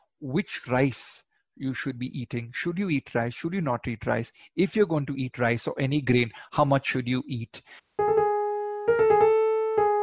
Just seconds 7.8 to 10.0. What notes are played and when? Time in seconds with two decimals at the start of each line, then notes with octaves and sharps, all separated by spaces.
7.99 G#4
8.08 A4
8.17 G#4
8.88 A#4
8.99 A4
9.10 G#4
9.21 A4
9.78 G#4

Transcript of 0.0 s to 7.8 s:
which rice you should be eating. Should you eat rice? Should you not eat rice? If you're going to eat rice or any grain, how much should you eat?